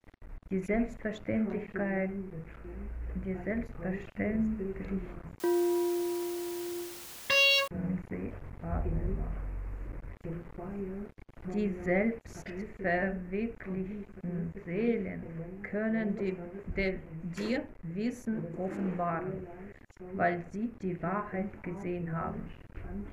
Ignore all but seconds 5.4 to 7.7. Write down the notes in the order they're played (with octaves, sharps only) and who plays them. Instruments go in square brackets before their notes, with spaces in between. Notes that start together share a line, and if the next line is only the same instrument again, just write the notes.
[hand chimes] F4
[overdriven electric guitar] C#5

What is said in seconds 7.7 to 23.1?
Se- die selbstverwirklichten Seelen können die, der, dir Wissen offenbaren, weil sie die Wahrheit gesehen haben.